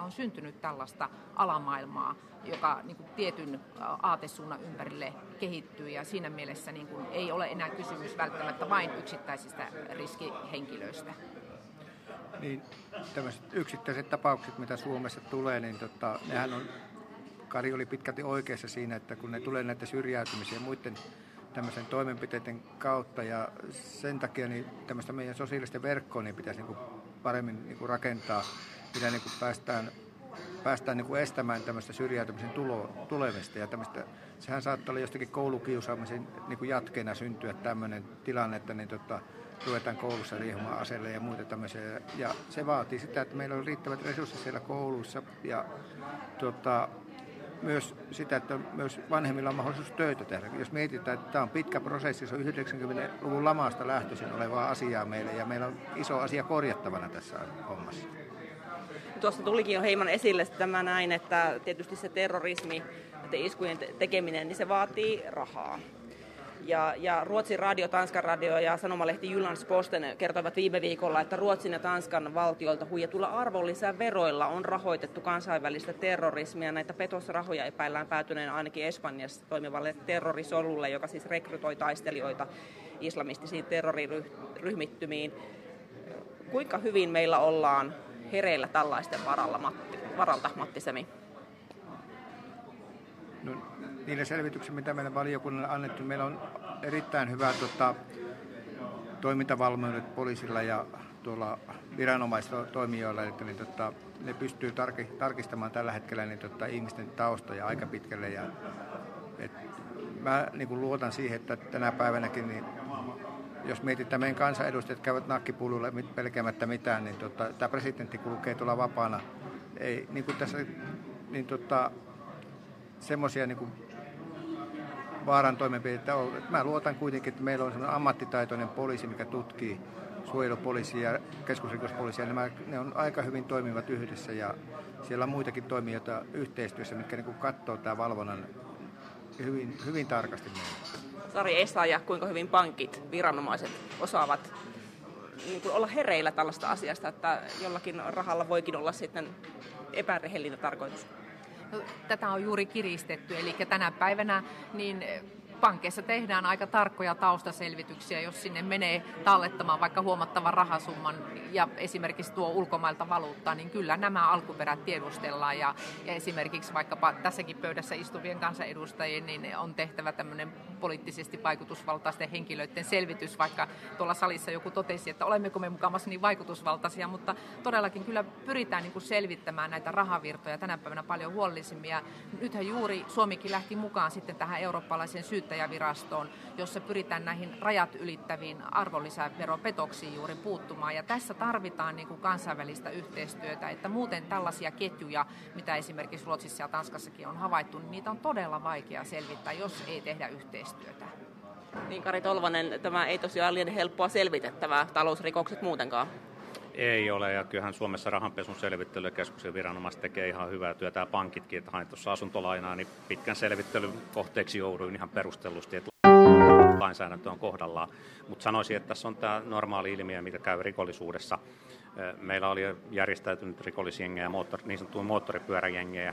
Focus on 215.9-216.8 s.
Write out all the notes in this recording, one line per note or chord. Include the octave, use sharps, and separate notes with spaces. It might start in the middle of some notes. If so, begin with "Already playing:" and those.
G3 G4
F#2
A#4
F#2 G4
F#4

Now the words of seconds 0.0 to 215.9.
on syntynyt tällaista alamaailmaa, joka niin kuin tietyn aatesuunnan ympärille kehittyy. Ja siinä mielessä niin kuin ei ole enää kysymys välttämättä vain yksittäisistä riskihenkilöistä. Niin tämmöiset yksittäiset tapaukset, mitä Suomessa tulee, niin tota, nehän on, Kari oli pitkälti oikeassa siinä, että kun ne tulee näitä syrjäytymisiä ja muiden tämmöisen toimenpiteiden kautta ja sen takia niin tämmöistä meidän sosiaalisten verkkoa niin pitäisi niin kuin paremmin niin kuin rakentaa, millä niin kuin päästään, päästään niin kuin estämään tämmöistä syrjäytymisen tulo, tulemista ja tämmöistä, sehän saattaa olla jostakin koulukiusaamisen niin kuin jatkeena syntyä tämmöinen tilanne, että niin tota, ruvetaan koulussa riehumaan aseille ja muita tämmöisiä. Ja se vaatii sitä, että meillä on riittävät resurssit siellä kouluissa ja tota, myös sitä, että myös vanhemmilla on mahdollisuus töitä tehdä. Jos mietitään, että tämä on pitkä prosessi, se on 90-luvun lamasta lähtöisin olevaa asiaa meille ja meillä on iso asia korjattavana tässä hommassa. Tuossa tulikin jo hieman esille tämä näin, että tietysti se terrorismi, iskujen tekeminen, niin se vaatii rahaa. Ja, ja Ruotsin radio, Tanskan radio ja sanomalehti Jyllands Posten kertoivat viime viikolla, että Ruotsin ja Tanskan valtiolta huijatulla arvonlisäveroilla on rahoitettu kansainvälistä terrorismia. Näitä petosrahoja epäillään päätyneen ainakin Espanjassa toimivalle terrorisolulle, joka siis rekrytoi taistelijoita islamistisiin terroriryhmittymiin. Kuinka hyvin meillä ollaan hereillä tällaisten varalla, Matti, varalta, Matti Semi? No, niillä selvityksillä, mitä meidän valiokunnalle annettu, meillä on erittäin hyvä tota, toimintavalmiudet poliisilla ja tuolla viranomaisilla toimijoilla, että niin, tota, ne pystyy tarki, tarkistamaan tällä hetkellä niin, tota, ihmisten taustoja aika pitkälle. Ja, et, mä niin kuin luotan siihen, että tänä päivänäkin, niin, jos mietitään meidän kansanedustajat käyvät nakkipululle pelkäämättä mitään, niin tota, tämä presidentti kulkee tuolla vapaana. Ei, niin kuin tässä, niin tota, semmoisia niin vaaran toimenpiteitä on. Mä luotan kuitenkin, että meillä on sellainen ammattitaitoinen poliisi, mikä tutkii suojelupoliisi ja keskusrikospoliisi, ja nämä, ne on aika hyvin toimivat yhdessä, ja siellä on muitakin toimijoita yhteistyössä, mitkä niin katsoo tämä valvonnan hyvin, hyvin tarkasti meille. Sari Esa kuinka hyvin pankit, viranomaiset osaavat niin kuin olla hereillä tällaista asiasta, että jollakin rahalla voikin olla sitten epärehellinen tarkoitus. Tätä on juuri kiristetty, eli tänä päivänä niin pankeissa tehdään aika tarkkoja taustaselvityksiä, jos sinne menee tallettamaan vaikka huomattavan rahasumman ja esimerkiksi tuo ulkomailta valuuttaa, niin kyllä nämä alkuperät tiedustellaan. Ja, ja esimerkiksi vaikkapa tässäkin pöydässä istuvien kansanedustajien niin on tehtävä tämmöinen poliittisesti vaikutusvaltaisten henkilöiden selvitys, vaikka tuolla salissa joku totesi, että olemmeko me mukamassa niin vaikutusvaltaisia, mutta todellakin kyllä pyritään niin kuin selvittämään näitä rahavirtoja tänä päivänä paljon huolellisemmin. Ja nythän juuri Suomikin lähti mukaan sitten tähän eurooppalaiseen syyttäjävirastoon, jossa pyritään näihin rajat ylittäviin arvonlisäveropetoksiin juuri puuttumaan ja tässä tarvitaan niin kuin kansainvälistä yhteistyötä, että muuten tällaisia ketjuja, mitä esimerkiksi Ruotsissa ja Tanskassakin on havaittu, niin niitä on todella vaikea selvittää, jos ei tehdä yhteistyötä. Niin Kari Tolvanen, tämä ei tosiaan liian helppoa selvitettävää, talousrikokset muutenkaan. Ei ole, ja kyllähän Suomessa rahanpesun selvittelykeskuksen viranomaiset tekee ihan hyvää työtä, ja pankitkin, että hain tuossa asuntolainaa, niin pitkän selvittelyn kohteeksi jouduin ihan perustellusti, että